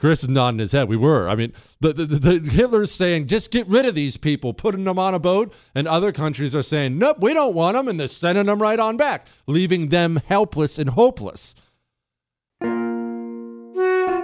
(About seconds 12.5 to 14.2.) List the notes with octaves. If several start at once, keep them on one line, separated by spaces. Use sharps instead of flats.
A#3 F4
F#4
F4 F#4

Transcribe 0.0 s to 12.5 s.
Chris is nodding his head. We were. I mean, the, the, the, Hitler's saying, just get rid of these people, putting them on a boat. And other countries are saying, nope, we don't want them. And they're sending them right on back, leaving them helpless and hopeless.